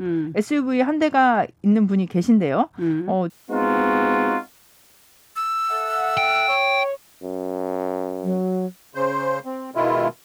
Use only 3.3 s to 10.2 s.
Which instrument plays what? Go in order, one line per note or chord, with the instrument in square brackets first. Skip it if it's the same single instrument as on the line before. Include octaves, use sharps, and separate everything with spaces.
[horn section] G#3 B3 C4 D#4 F4 F#4
[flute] E6
[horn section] A4 E5 F#5
[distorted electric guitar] G5
[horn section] C#5
[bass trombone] F#2
[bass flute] F#3
[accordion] C#3 C5
C4
B2 D#3 G#3 E4 F4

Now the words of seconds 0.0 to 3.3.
음. SUV 한 대가 있는 분이 계신데요. 음. 어,